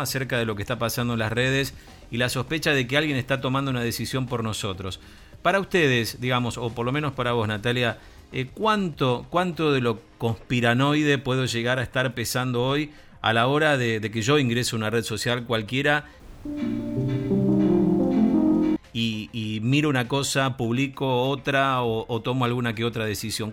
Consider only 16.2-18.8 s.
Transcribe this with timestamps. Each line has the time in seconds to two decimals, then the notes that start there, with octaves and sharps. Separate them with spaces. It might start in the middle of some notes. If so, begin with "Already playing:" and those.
16.45 D4
16.62 A#2
16.79 D4
16.96 C3
17.13 C3
17.30 G3
17.48 D#4
17.65 F3
17.81 F3
17.99 C4
18.16 A3
18.34 D#4
18.50 F3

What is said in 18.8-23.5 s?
y, miro una cosa, publico otra o, tomo alguna que otra decisión?